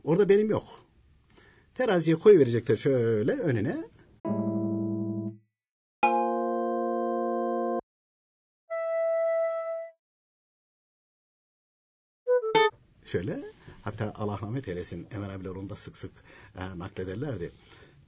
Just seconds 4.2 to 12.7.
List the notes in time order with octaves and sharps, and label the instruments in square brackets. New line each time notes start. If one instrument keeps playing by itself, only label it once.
[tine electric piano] A2 G3 G#3 E4
[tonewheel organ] A#3 F4 C5 [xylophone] G#5
[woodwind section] E5
[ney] B4
A4
[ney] G#4 [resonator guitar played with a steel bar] A4